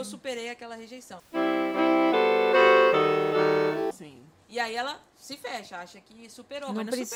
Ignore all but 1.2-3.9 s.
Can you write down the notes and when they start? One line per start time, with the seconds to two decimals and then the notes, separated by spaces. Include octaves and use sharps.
1.33 G3 C4 E4
1.73 G3 C4 E4
2.12 G3 B3 F#4 A4 C5
2.53 G3 B3 F#4 A4 C5
2.92 D#3 G3 D#4 F#4 A4
3.32 D#3 G3 D#4 F#4 A4
3.71 A3 E4 G4